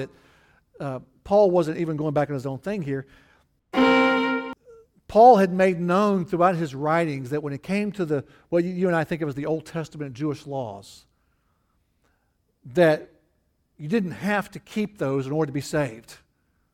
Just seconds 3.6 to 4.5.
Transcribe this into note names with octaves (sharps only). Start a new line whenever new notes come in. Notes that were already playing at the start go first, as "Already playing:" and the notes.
C4 A#4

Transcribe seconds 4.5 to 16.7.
Paul had made known throughout his writings that when it came to the, what you, you and I think of as the Old Testament Jewish laws, that you didn't have to keep those in order to be saved.